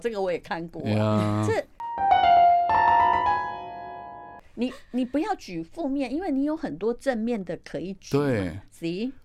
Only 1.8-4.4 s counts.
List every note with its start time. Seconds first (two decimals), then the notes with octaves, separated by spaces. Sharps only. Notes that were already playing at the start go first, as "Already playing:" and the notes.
Already playing: A#5
1.98 G5
2.11 F#5
2.23 F5
2.37 F5
2.69 A5
2.75 A#5
2.88 A#5
3.00 B5
3.13 B5
3.26 G#5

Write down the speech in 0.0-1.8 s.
这个我也看过。这